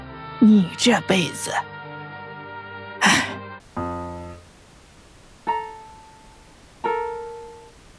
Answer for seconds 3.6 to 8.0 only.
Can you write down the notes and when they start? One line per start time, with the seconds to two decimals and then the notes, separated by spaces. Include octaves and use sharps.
3.77 F2
5.47 A4 A#5
6.84 A4 A#4 A#5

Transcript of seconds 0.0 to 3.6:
你这辈子，唉，